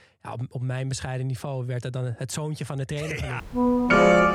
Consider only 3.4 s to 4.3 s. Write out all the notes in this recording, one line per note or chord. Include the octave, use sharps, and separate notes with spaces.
B3
F3 G#3 F#4 D5 F6 C#7